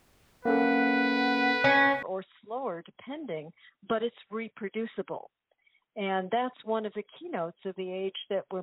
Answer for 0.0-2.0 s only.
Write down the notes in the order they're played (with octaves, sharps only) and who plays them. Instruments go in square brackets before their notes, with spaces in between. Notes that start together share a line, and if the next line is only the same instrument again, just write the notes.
[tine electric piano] A#3 C#4 A4 [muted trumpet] B4 [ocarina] F#5
[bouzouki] C#4